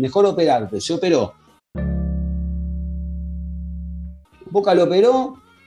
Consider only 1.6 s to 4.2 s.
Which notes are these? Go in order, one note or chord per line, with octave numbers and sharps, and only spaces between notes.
C#2 F3 D5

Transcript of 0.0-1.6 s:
Mejor operarte. Se operó.